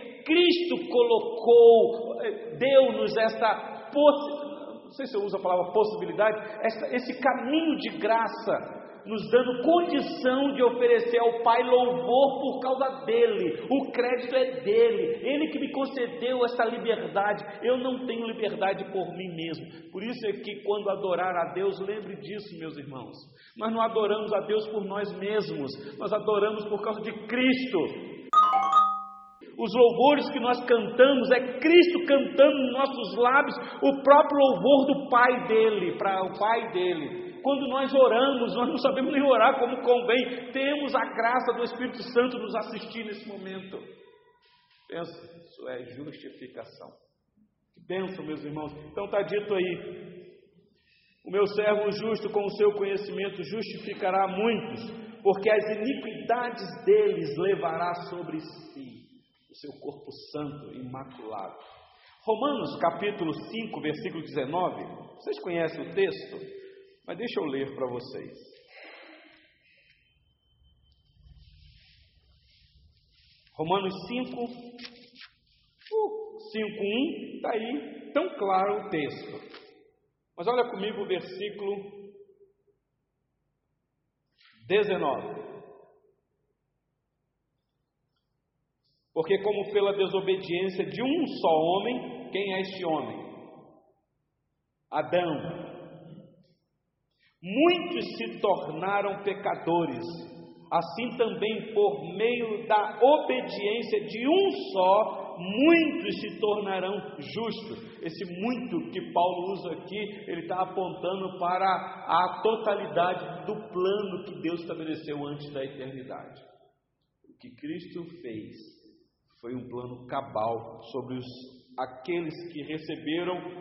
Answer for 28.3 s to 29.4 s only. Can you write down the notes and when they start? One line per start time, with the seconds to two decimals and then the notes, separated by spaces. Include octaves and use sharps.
28.33 D#6
28.43 C6
28.53 G5
28.63 C#6
28.72 D#6